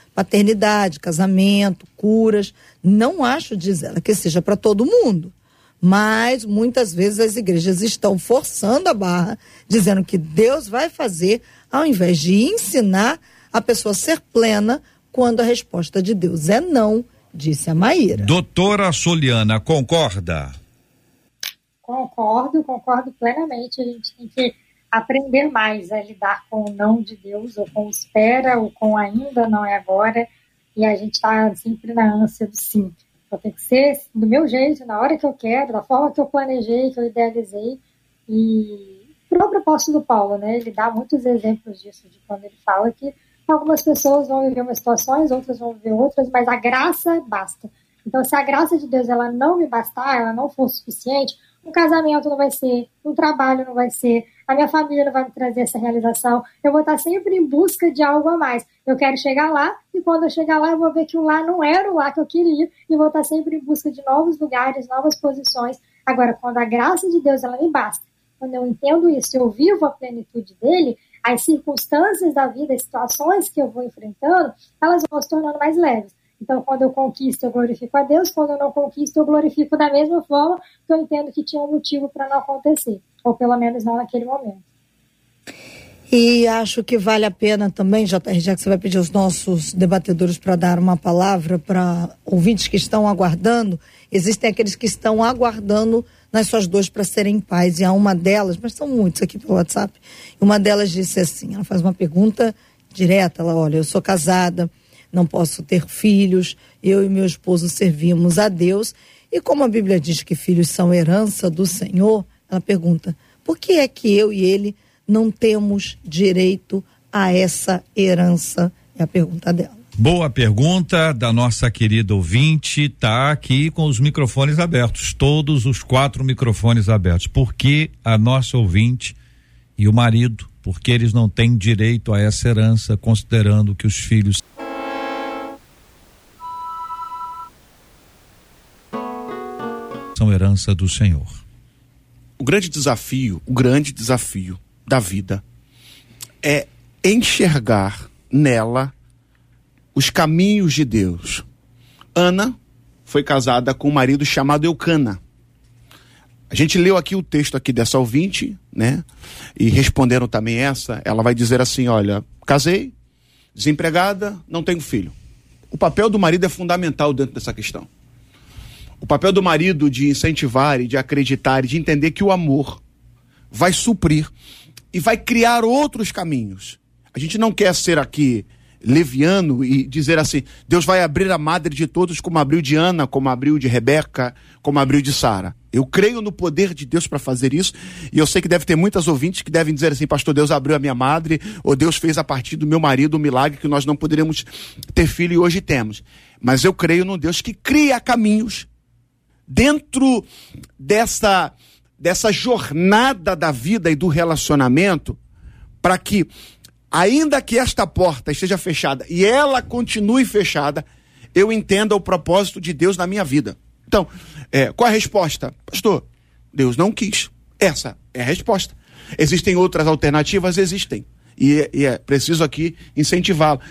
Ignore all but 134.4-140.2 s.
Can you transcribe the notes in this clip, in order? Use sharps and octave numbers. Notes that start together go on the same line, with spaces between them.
A#3 C4 C#4 E4 A4 A#4
B5 E6
A3 B3 C#5
F#4 G#4
A#3 D4
C#4 C#5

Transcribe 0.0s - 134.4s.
Paternidade, casamento, curas. Não acho, diz ela, que seja para todo mundo mas muitas vezes as igrejas estão forçando a barra, dizendo que Deus vai fazer, ao invés de ensinar a pessoa a ser plena, quando a resposta de Deus é não, disse a Maíra. Doutora Soliana, concorda? Concordo, concordo plenamente. A gente tem que aprender mais a lidar com o não de Deus, ou com espera, ou com ainda não é agora, e a gente está sempre na ânsia do sim. Então tem que ser do meu jeito, na hora que eu quero, da forma que eu planejei, que eu idealizei. E o próprio apóstolo Paulo, né, ele dá muitos exemplos disso, de quando ele fala que algumas pessoas vão viver umas situações, outras vão viver outras, mas a graça basta. Então, se a graça de Deus ela não me bastar, ela não for suficiente, um casamento não vai ser, um trabalho não vai ser, a minha família não vai me trazer essa realização. Eu vou estar sempre em busca de algo a mais. Eu quero chegar lá e quando eu chegar lá eu vou ver que o lá não era o lá que eu queria e vou estar sempre em busca de novos lugares, novas posições. Agora, quando a graça de Deus ela me basta, quando eu entendo isso, eu vivo a plenitude dele, as circunstâncias da vida, as situações que eu vou enfrentando, elas vão se tornando mais leves. Então, quando eu conquisto, eu glorifico a Deus. Quando eu não conquisto, eu glorifico da mesma forma, porque eu entendo que tinha um motivo para não acontecer, ou pelo menos não naquele momento. E acho que vale a pena também, JR, já que você vai pedir aos nossos debatedores para dar uma palavra para ouvintes que estão aguardando, existem aqueles que estão aguardando nas suas dores para serem pais. E há uma delas, mas são muitos aqui pelo WhatsApp, uma delas disse assim: ela faz uma pergunta direta, ela, olha, eu sou casada não posso ter filhos, eu e meu esposo servimos a Deus. E como a Bíblia diz que filhos são herança do Senhor, ela pergunta: por que é que eu e ele não temos direito a essa herança? É a pergunta dela. Boa pergunta da nossa querida ouvinte, tá aqui com os microfones abertos, todos os quatro microfones abertos. Por que a nossa ouvinte e o marido porque eles não têm direito a essa herança, considerando que os filhos